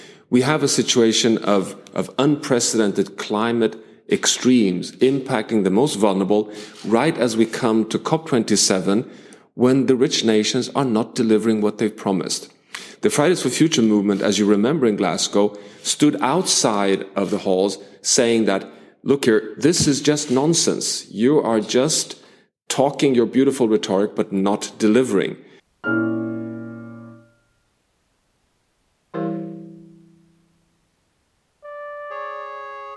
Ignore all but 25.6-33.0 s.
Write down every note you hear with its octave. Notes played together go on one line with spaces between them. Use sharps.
A#2 C#4 E4 F6
E3 G3 E4 G4 A#4 C5
D5
G#4 C#5